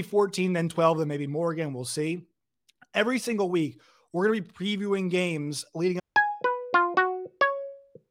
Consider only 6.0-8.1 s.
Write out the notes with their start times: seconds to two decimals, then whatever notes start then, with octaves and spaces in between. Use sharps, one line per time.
6.16 G#5
6.44 B4
6.74 F4
6.97 F#4
7.41 C#5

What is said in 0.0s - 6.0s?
to be 14, then 12, then maybe more again, we'll see. Every single week, we're going to be previewing games leading